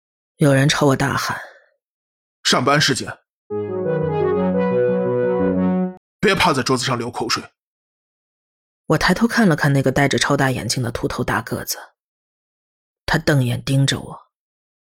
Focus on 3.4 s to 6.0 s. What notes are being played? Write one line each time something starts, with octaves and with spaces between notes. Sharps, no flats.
G#2 G#4
F#3
D#3 B4
F#2 B4
G#4
F#2 F#4
G#4
F#3
F#3 B4
B2
F#3
B2
F#3
F#2
F#3